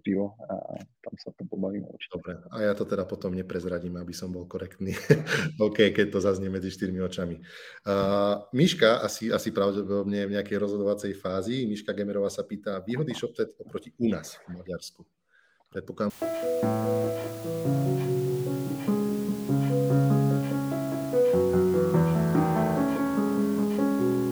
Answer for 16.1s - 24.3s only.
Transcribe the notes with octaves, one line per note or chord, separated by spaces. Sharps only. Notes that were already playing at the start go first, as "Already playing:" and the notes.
E4
B3
A2
B3
E4
E4
E3
C#3
F#3
B2
B2
C#4
D#3
G#3
D#4
G#3
C#3
B3
C#3
G#3
C#4
C#4
E4
E4
B3
F#2
F#2
E3
E2
A3
D#3
A3
C#4
C#4
G#3
G#3
G#3
C#4
B2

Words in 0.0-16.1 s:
pivo a tam sa tam pobavíme určite. Dobre, a ja to teda potom neprezradím, aby som bol korektný. OK, keď to zaznie medzi štyrmi očami. Uh, Miška, asi, asi pravdepodobne v nejakej rozhodovacej fázi, Miška Gemerová sa pýta, výhody ShopTet oproti u nás v Maďarsku. Predpokladám,